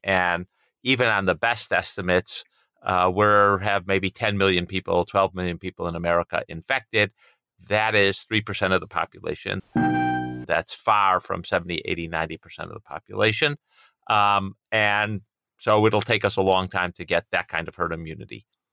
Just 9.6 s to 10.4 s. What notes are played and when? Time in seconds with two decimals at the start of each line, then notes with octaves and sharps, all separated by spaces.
9.76 B1 G5 G6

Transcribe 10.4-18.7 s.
That's far from 70, 80, 90% of the population. Um, and so it'll take us a long time to get that kind of herd immunity.